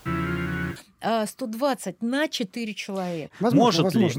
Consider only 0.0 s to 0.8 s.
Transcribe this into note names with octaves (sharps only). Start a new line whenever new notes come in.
E2 C#3 F3 E4
F4
F#4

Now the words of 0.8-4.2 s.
120 а, на 4 человека. Возможно, Может возможно.